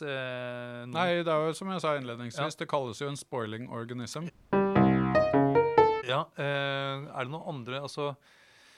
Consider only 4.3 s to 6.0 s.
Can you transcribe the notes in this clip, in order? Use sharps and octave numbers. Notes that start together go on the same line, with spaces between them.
G3
C2
D#5
C#3
A#4
A4